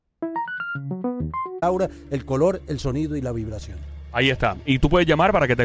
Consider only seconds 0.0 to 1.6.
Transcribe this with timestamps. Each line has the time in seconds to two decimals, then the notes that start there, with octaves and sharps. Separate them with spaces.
0.22 E4
0.36 A#5
0.48 F#6
0.60 F6
0.75 C#3
0.91 F#3
1.04 B3
1.20 D#2
1.34 C6
1.46 F#4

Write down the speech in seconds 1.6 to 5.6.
aura, el color, el sonido y la vibración. Ahí está. Y tú puedes llamar para que te